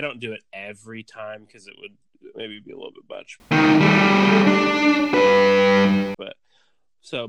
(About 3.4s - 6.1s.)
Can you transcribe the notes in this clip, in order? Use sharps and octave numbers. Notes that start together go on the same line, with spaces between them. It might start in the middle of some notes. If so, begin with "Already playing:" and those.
C#2 D#3
G3 A3
D4
G2 B4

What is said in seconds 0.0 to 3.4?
don't do it every time because it would maybe be a little bit much